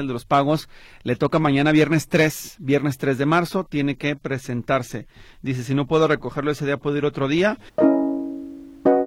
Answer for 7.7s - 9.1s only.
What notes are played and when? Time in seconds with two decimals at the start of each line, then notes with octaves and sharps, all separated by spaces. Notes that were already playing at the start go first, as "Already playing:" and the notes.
7.78 C#4 E4 A#4 D#5
8.85 C#4 F#4 B4 D#5 F#5